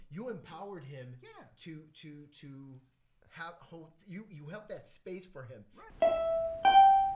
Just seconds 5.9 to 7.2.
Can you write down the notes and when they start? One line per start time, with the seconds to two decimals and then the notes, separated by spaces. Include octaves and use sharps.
6.02 E5
6.65 G5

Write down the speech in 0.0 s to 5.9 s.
You empowered him. Yeah. To to to have hold you you held that space for him Right.